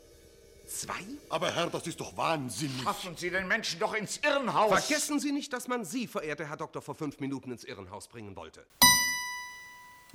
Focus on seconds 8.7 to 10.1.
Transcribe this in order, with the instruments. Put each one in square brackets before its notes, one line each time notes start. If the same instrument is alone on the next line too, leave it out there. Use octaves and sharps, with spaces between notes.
[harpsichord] B5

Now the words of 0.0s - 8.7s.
zwei? Aber Herr, das ist doch wahnsinnig. Schaffen Sie den Menschen doch ins Irrenhaus. Vergessen Sie nicht, dass man Sie, verehrter Herr Doktor, vor fünf Minuten ins Irrenhaus bringen wollte.